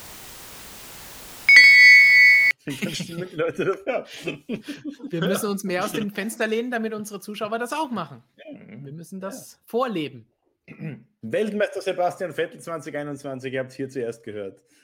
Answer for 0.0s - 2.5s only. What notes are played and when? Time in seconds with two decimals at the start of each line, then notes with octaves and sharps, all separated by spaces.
1.49 C#7
1.56 B6
1.64 C#7